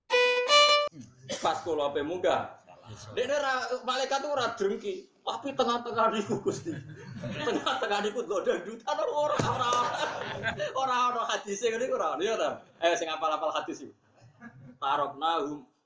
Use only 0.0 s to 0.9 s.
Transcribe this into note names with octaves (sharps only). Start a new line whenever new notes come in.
B4
D5